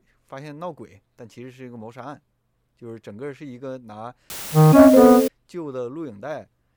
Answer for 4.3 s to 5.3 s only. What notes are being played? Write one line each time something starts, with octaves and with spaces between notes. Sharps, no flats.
D#3
C4 C#4 D#5 E5
B3 A4 C5